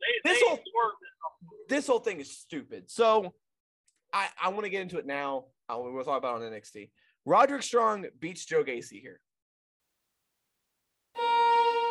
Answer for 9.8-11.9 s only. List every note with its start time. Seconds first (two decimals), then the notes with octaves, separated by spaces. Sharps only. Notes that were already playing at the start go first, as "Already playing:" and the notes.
11.16 A#4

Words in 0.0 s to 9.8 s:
they, This they whole- this whole thing is stupid. So I, I want to get into it now. Uh, we'll talk about it on NXT. Roderick Strong beats Joe Gacy here.